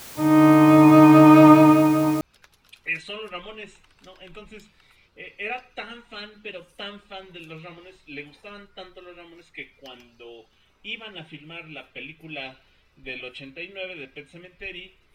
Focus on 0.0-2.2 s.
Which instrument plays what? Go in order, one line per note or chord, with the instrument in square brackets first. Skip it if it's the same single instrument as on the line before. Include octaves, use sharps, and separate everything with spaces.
[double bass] D3 D#4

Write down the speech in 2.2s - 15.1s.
eh, son los Ramones, ¿no? Entonces, eh, era tan fan, pero tan fan de los Ramones, le gustaban tanto los Ramones que cuando iban a filmar la película del 89 de Pet Cemetery,